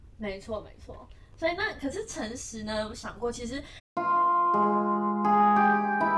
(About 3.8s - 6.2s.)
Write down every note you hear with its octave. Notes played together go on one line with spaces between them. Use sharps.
F4
G#3
G#4
G4
E4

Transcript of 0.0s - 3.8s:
没错，没错。所以那可是诚实呢？我想过，其实